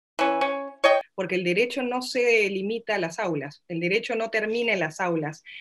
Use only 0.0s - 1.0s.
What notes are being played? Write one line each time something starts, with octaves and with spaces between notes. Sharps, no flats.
E3 C#4
C#4
C#5 D#5 G5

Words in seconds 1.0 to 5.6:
Porque el derecho no se limita a las aulas, el derecho no termina en las aulas,